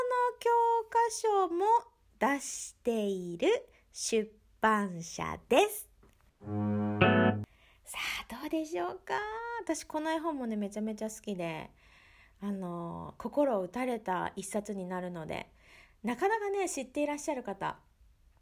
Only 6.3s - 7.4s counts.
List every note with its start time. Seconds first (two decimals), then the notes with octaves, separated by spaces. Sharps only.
6.43 G#2
7.02 F#3 A3 B3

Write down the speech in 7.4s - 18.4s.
さあ、どうでしょうか？私この絵本もね、めちゃめちゃ好きで、あの、心を打たれた一冊になるので、なかなかね、知っていらっしゃる方、